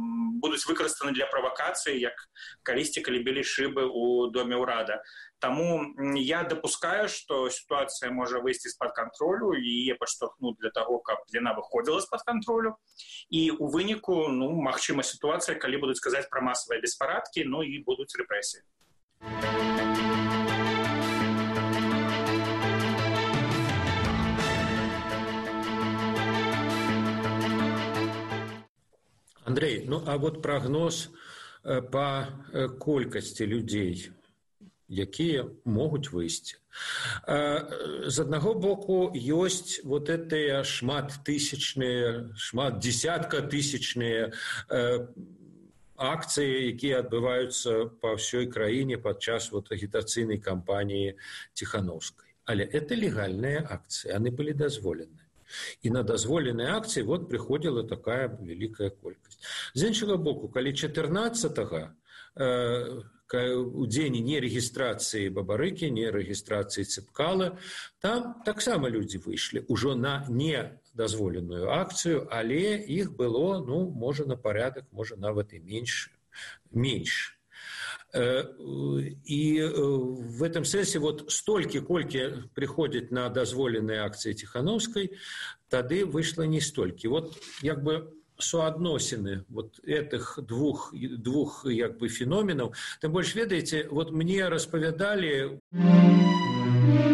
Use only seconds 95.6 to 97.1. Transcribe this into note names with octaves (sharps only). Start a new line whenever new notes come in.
F3 G3 D4 F4
B5
B2
D4 D#4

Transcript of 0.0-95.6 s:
будуць выкарыстаны для правакацыі як калісьці калі былі шыбы ў доме ўрада Таму я дапускаю, што сітуацыя можа выйсці з-пад кантролю і яе падштурхнуць для таго, каб яна выходзіла з-пад кантролю. І у выніку ну, магчыма сітуацыя, калі будуць казаць пра масавыя беспарадкі, ну і будуць рэпрэсіі. Андрей, ну а вот прагноз па колькасці людзей якія могуць выйсці? З аднаго боку ёсць вот этыя шмат тысячныя шмат десятка тысячныя акцыі якія адбываюцца па ўсёй краіне падчас вот агітацыйнай кампаніі ціхановскай але это легальныя акцыі яны былі дазволены і на дазволеныя акцыі вот прыходзіла такая вялікая колькасць з іншага боку калі 14 э, у дзені не рэгістрацыі бабарыкі не рэгістрацыі цыпкала там таксама людзі выйшлі ўжо на недазволеную акцыю але іх было ну можа на парядак можа нават і менш менш і в этом сэнсе вот столькі колькі прыходзяць на дазволеныя акцыі ціхановскай тады выйшла не столькі вот як бы суадносіны вот этих двух двух як бы феноменаў тым больш ведаеце вот мне распавядалі